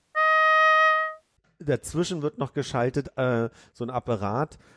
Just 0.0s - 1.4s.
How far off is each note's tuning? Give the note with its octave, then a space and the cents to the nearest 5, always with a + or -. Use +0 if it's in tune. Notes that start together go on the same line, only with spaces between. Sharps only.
D#5 +20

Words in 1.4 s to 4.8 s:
dazwischen wird noch geschaltet äh, so ein Apparat,